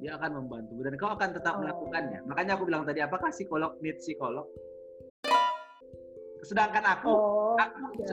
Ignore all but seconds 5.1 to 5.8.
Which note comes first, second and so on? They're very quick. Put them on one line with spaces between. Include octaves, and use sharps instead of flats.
D5 D#5 B5 F5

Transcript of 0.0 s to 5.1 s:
Dia akan membantu. Dan kau akan tetap oh. melakukannya. Makanya aku bilang tadi apakah psikolog need psikolog?